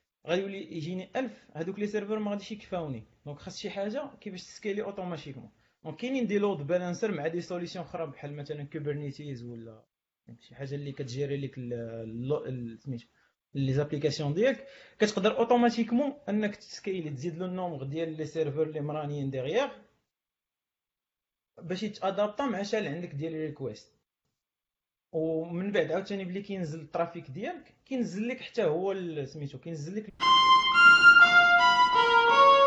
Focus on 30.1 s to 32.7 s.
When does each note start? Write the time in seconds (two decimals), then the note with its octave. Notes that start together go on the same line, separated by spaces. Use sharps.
30.21 C6
30.74 F6
31.22 F5
31.59 B5
31.95 A#4
32.30 C#5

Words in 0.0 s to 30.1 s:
غيولي يجيني 1000 هذوك les serveurs ما غاديش يكفاوني. donc خاص شي حاجة كيفاش تسكيلي automatiquement donc كاينين des load balancers مع des solutions أخرى بحال مثلا Kubernetes ولا شي حاجة اللي كتجيري لك سميتو les applications ديالك. كتقدر automatiquement أنك تسكيلي تزيد le nombre ديال les serveurs اللي مرونيين derrière باش يتأدابطا مع شحال عندك ديال request ومن بعد عاوتاني بلي كينزل ال trafic ديالك كينزل لك حتى هو سميتو كينزل لك